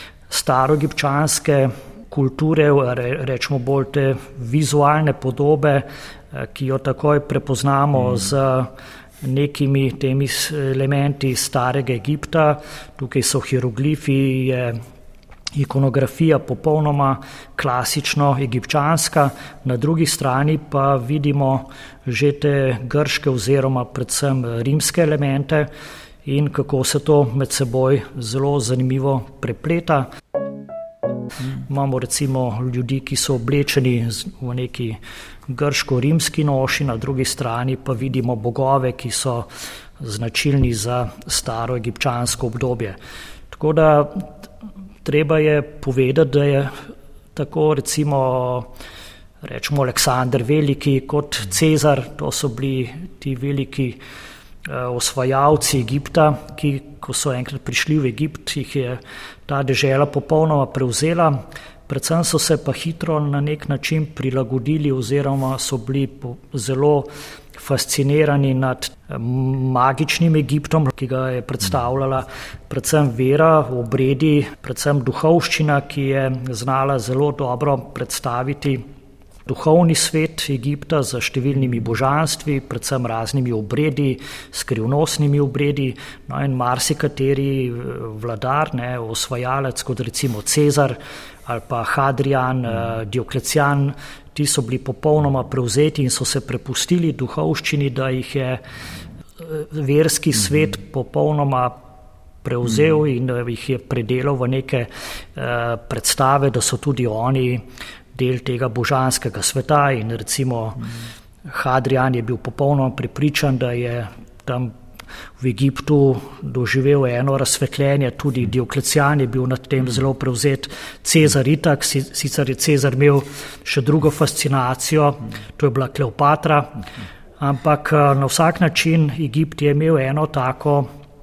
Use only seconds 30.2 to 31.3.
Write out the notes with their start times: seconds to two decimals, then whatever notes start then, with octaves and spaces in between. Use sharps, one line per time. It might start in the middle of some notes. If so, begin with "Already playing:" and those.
30.34 C#3 G#3 C#5
30.69 E5
31.03 B2 G#3 C#5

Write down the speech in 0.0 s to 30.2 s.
starogipčanske kulture, rečemo bolj te vizualne podobe, eh, ki jo takoj prepoznamo mm. z nekimi temi elementi starega Egipta. Tukaj so hieroglifi, je ikonografija popolnoma klasično egipčanska, na drugi strani pa vidimo že te grške oziroma predvsem rimske elemente in kako se to med seboj zelo zanimivo prepleta.